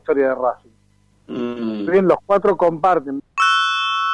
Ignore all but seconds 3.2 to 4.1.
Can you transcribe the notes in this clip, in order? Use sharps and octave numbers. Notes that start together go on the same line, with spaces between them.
C#6 E6 F#6